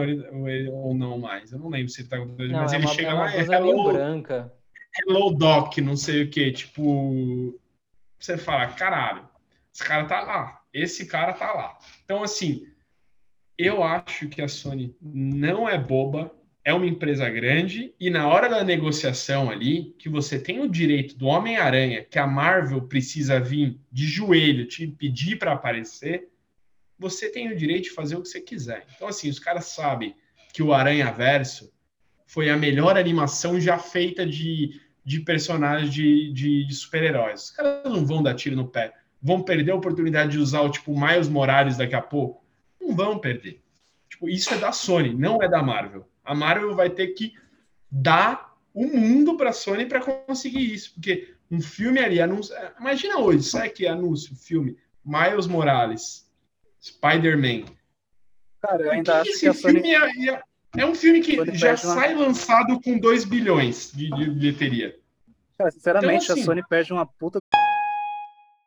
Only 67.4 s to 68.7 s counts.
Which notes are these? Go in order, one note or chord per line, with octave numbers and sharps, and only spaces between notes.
G#5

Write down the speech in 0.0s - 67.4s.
ele, ele, ou não mais, eu não lembro se ele está com traje, não, mas é ele uma, chega é lá, é hello, branca. hello doc, não sei o que, tipo, você fala, caralho, esse cara tá lá, esse cara tá lá. Então, assim, eu acho que a Sony não é boba, é uma empresa grande e na hora da negociação ali, que você tem o direito do Homem-Aranha, que a Marvel precisa vir de joelho te pedir para aparecer, você tem o direito de fazer o que você quiser. Então, assim, os caras sabem que o Aranha Verso foi a melhor animação já feita de, de personagens de, de, de super-heróis. Os caras não vão dar tiro no pé. Vão perder a oportunidade de usar o tipo Miles Morales daqui a pouco não vão perder. Tipo, isso é da Sony, não é da Marvel. A Marvel vai ter que dar o mundo para a Sony para conseguir isso, porque um filme ali anuncia, imagina hoje, sai que anúncio, filme Miles Morales, Spider-Man. Cara, eu ainda acho que a Sony é, é, um filme que já sai lançado com 2 bilhões de, de bilheteria. Cara, sinceramente, então, assim, a Sony perde uma puta